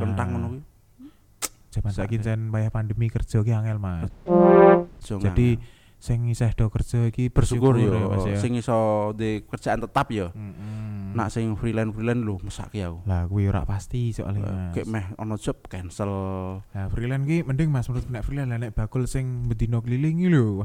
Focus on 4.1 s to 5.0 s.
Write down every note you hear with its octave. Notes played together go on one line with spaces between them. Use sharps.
F3 G3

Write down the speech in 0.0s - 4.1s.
kentang ngono kuwi Jaman saiki jan wayah pandemi kerja ki angel Mas.